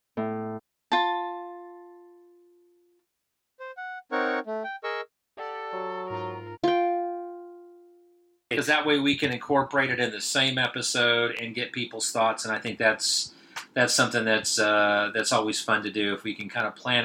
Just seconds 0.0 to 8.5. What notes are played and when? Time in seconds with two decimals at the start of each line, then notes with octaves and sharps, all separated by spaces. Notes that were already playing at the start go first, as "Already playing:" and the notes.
0.17 A2
0.92 F4 A5
3.60 C5
3.77 F#5
4.12 C4 D#4 A#4 C#5 F#5 C#6
4.47 A3
4.64 G5
4.84 G#4 A#4 D#5 C#6 E6
5.37 G4 A4 D5 F#5
5.73 F#3
6.10 G#2 F4 A#4
6.64 F4 G5